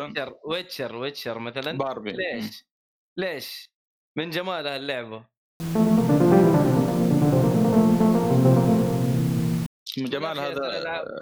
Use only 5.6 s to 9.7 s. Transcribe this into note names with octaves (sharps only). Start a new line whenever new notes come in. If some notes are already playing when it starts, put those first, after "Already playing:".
Already playing: E3
F3 A3
A3
C3 A#3
D3 D4
F3 F4
G3 G4
A#2 E3 E4
D3 D4
C3 F3 C4
A#3
F3 A#3
A#2 D3 D4
D3 D4
C3 F3 C4
A#3
A#2 A3
A#3
A3
F3
F3 A3
A#3
A#2
C3 C4
C3 F3 C4
A#3
A#2 A3
A#3
C3
E3
A#2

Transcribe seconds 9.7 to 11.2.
من جمال هذا الألعاب.